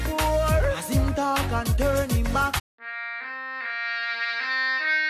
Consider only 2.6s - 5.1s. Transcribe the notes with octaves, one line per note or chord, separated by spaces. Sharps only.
A#3
C4
A#3
C4
D#4